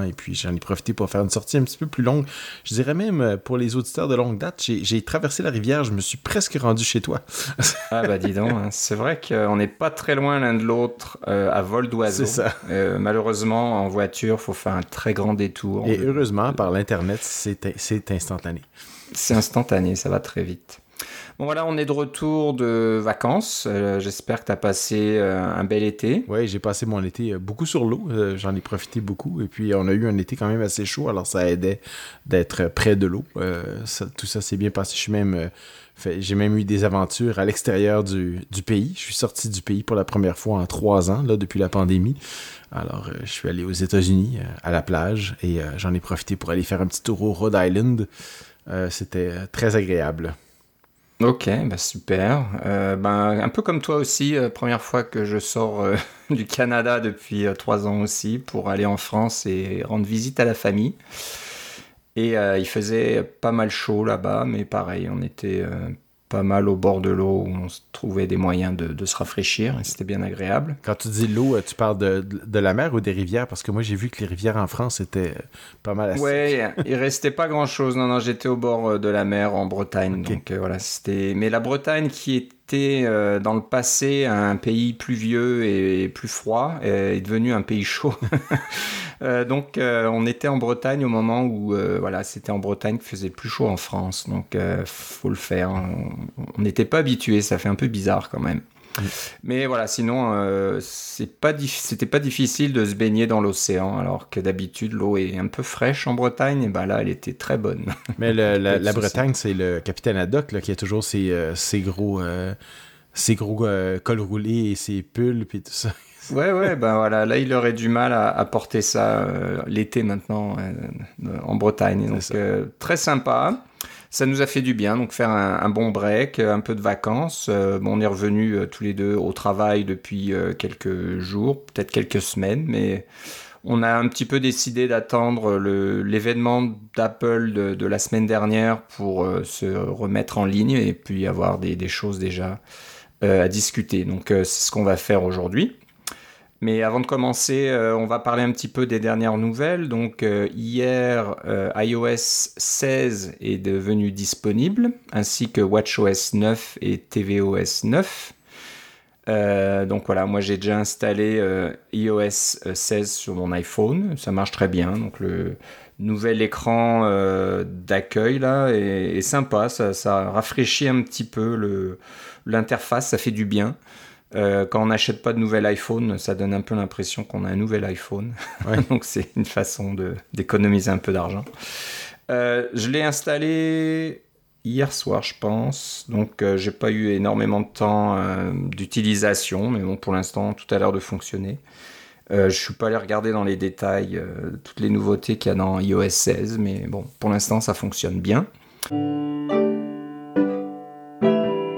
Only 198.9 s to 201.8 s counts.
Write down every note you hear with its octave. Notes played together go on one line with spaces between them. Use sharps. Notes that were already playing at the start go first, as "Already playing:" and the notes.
Already playing: A2 D3 B4
A3 G4 D5
G3 D4 B4
E3 A3 G4 E5
G3